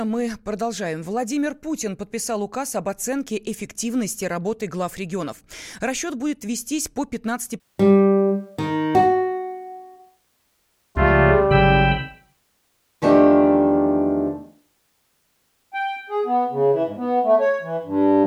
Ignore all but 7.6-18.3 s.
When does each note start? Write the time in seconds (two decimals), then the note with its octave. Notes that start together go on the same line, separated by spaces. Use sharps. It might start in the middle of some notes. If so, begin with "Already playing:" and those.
7.79 G3
8.58 D#3
8.95 F#4
10.97 C#2 C#3 F3 G3 A3 F4
11.51 G#1 C#3 F#3 C4 G5 B5 E6
13.02 E2 D#3 F3 A3 D4 G4
15.74 G5
16.09 G#4
16.26 B3
16.51 C#3
16.71 E3
16.85 G#2
16.97 B3
17.24 A3
17.40 C#5
17.62 E3
17.83 G2